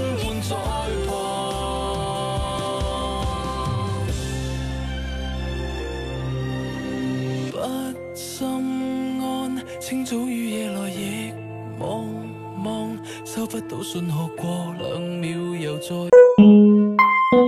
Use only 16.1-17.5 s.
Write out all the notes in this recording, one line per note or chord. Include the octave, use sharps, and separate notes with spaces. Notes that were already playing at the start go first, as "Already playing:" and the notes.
B4
G#3
C6
B3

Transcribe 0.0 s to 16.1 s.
伴在。旧信号过两秒，又再